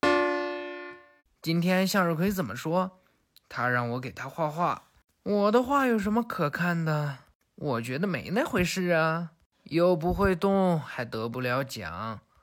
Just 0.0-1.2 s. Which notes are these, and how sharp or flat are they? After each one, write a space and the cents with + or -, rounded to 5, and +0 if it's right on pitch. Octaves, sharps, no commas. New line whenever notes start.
D4 -20 F4 +30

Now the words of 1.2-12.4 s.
今天向日葵怎么说？他让我给他画画。我的画有什么可看的？我觉得没那回事啊，又不会动，还得不了奖。